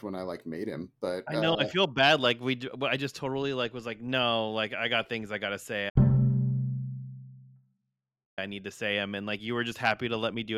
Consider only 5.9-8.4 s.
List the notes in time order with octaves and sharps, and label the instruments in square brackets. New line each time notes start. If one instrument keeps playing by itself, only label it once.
[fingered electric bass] C3 G3 A3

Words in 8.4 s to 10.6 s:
I need to say them, and like you were just happy to let me do